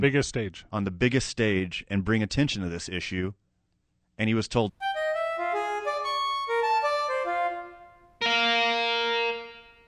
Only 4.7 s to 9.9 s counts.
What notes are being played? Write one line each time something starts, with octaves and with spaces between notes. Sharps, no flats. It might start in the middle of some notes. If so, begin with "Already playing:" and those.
G5
D#5
E5
F4
G#4
D5
C#6
A#4
A5
D5
C5
F4
A#4 F5